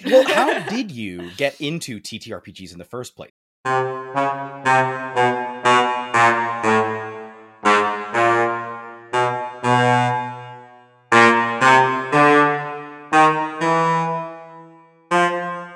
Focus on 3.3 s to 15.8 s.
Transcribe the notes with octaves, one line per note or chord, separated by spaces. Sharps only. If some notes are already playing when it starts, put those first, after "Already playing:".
C3
C#3
C3
B2
B2
A#2
A2
G#2
A#2
B2
B2
A#2
C3
D3
D#3
E3
F3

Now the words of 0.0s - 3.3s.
well, how did you get into TTRPGs in the first place?